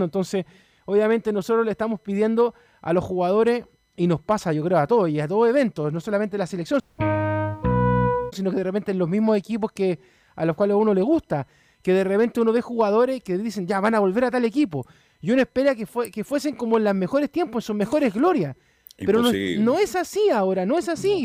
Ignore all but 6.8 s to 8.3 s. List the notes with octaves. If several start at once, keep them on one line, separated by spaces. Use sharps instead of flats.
G#2 D#4
B1 B4